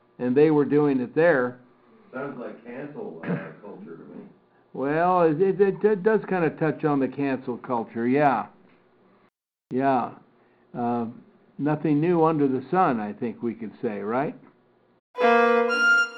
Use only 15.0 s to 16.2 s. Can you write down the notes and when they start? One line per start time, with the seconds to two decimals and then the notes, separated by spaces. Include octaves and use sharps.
15.16 A#3 B4
15.69 F6